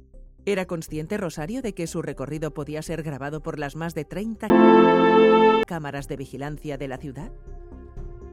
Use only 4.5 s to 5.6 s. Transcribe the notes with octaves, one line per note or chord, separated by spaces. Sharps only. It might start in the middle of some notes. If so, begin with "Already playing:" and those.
Already playing: F3 A3 C4 E4 A4